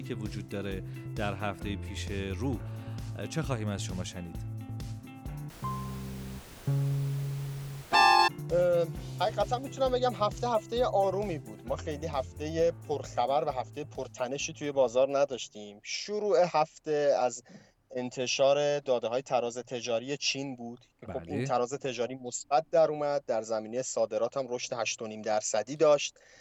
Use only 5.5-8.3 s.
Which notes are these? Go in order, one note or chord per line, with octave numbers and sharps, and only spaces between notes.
C2 C6
C#3
F4 G4 F5 G#5 A5